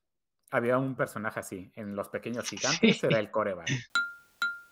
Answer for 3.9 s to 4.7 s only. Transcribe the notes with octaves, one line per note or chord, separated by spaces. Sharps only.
F6
F6